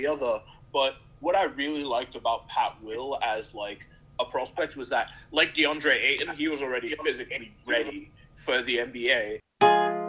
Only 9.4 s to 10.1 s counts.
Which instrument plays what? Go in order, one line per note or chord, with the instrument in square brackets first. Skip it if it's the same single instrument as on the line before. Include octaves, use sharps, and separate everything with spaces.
[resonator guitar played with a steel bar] F3 G#3 F4 [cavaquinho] G#4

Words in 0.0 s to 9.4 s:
the other. But what I really liked about Pat Will as like a prospect was that, like DeAndre Ayton, he was already physically ready for the NBA.